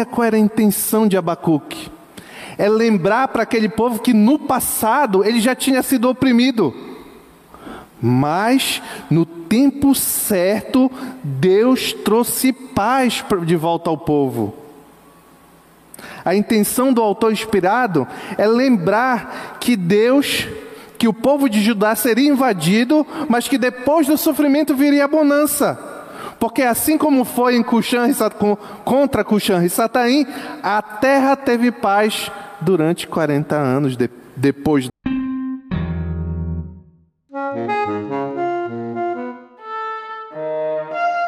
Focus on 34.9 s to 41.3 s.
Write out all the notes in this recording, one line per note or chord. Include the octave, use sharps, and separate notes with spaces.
C4
E2 D#3 F#3
C#4
A#2
G#4
G#2
C#3
F4
A#2
F4
B3
A4
D#3
F5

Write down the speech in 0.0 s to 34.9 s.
qual era a intenção de Abacuque. É lembrar para aquele povo que no passado ele já tinha sido oprimido. Mas no tempo certo, Deus trouxe paz de volta ao povo. A intenção do autor inspirado é lembrar que Deus que o povo de Judá seria invadido, mas que depois do sofrimento viria a bonança. Porque assim como foi em Cuxã, contra Cuxã e Sataim, a terra teve paz durante 40 anos de, depois